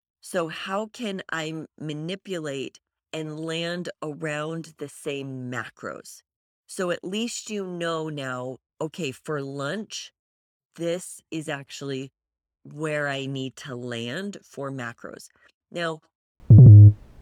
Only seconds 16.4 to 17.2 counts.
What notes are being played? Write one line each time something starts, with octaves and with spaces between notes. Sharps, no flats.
G#2
B2
G#2